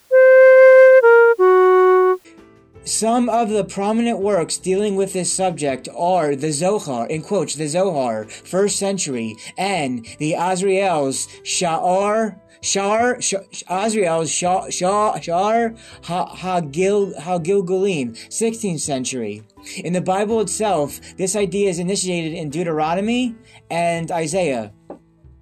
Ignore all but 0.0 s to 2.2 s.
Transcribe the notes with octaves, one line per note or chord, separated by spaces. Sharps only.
C5
A#4
F#4